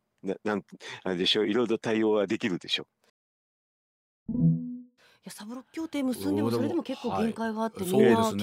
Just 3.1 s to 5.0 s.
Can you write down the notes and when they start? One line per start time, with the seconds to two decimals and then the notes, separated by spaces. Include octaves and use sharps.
4.29 A3
4.34 B3
4.40 E3
4.45 B3